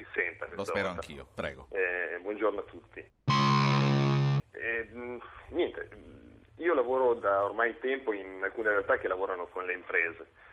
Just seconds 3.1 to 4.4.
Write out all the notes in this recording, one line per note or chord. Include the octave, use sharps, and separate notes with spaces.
C#2 C6